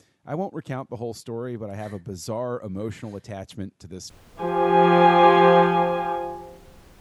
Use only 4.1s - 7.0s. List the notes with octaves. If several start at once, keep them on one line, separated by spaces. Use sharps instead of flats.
F3 G4 G#5